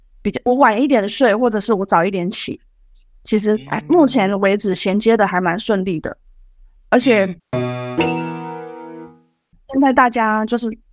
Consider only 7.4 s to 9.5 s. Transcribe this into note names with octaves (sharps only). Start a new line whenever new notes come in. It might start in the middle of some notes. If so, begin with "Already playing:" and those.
B2
E3 B3 A#4 E7 F7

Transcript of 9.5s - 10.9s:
现在大家就是